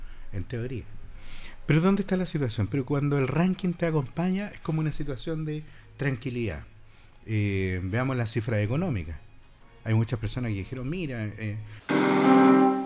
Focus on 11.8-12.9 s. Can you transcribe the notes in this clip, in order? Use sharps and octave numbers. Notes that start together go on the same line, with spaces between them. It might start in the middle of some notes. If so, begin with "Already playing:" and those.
C3 D#3 G3
C4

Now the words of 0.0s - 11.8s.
en teoría. Pero ¿dónde está la situación? Pero cuando el ranking te acompaña es como una situación de tranquilidad. Eh, veamos las cifras económicas. Hay muchas personas que dijeron, mira, eh,